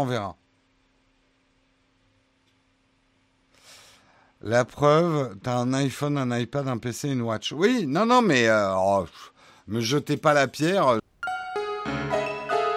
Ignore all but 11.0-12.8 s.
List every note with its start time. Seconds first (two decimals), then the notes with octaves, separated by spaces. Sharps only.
11.23 F#5 F6
11.56 G#4
11.85 D2 C#3
12.10 G#4 D#5 E5 F#5 B5
12.26 E7
12.49 G#4 A4 E5 F5 D#6 F#6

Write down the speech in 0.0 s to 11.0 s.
on verra. La preuve, tu as un iPhone, un iPad, un PC, une watch. Oui, non, non, mais euh, oh, me jetez pas la pierre,